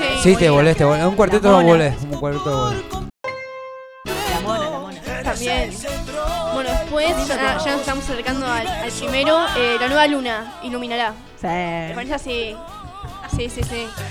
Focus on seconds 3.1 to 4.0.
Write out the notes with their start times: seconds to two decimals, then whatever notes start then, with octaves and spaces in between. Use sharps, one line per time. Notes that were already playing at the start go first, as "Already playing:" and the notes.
3.24 C5 C7